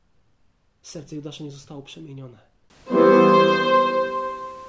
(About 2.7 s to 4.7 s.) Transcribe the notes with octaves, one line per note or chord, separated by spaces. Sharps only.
E3 G3 B3 C5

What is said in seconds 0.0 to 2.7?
Serce Judasza nie zostało przemienione.